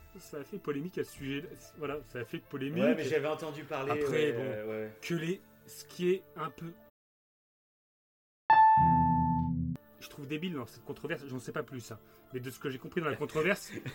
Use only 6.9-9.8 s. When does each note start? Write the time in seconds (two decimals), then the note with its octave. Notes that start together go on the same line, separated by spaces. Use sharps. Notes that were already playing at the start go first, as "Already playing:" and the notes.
8.50 A5
8.77 F1 E2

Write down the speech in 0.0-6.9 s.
ça a fait polémique à ce sujet. Voilà, ça a fait polémique. Ouais, mais j'avais entendu parler. Après, ouais, bon. ouais, que les, ce qui est un peu,